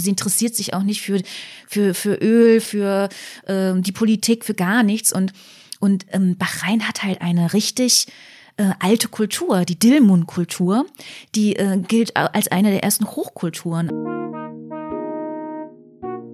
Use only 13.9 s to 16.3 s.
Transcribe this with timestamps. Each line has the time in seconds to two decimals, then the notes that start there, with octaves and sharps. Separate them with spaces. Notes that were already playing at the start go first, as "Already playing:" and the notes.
Already playing: D#3 A#3 D#4 A#4
14.05 F4
14.33 D#4
14.70 D#4
14.90 B3 D4 F4 G#4 D#5
16.02 B2 A#3 D4 F4 F#4 A#4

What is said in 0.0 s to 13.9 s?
sie interessiert sich auch nicht für, für, für Öl, für ähm, die Politik, für gar nichts. Und, und ähm, Bahrain hat halt eine richtig äh, alte Kultur, die Dilmun-Kultur, die äh, gilt als eine der ersten Hochkulturen